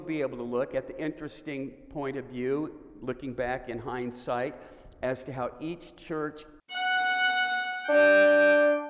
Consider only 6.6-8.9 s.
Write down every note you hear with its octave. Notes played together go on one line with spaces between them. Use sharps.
F#5
D4 G5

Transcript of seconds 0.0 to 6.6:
be able to look at the interesting point of view looking back in hindsight as to how each church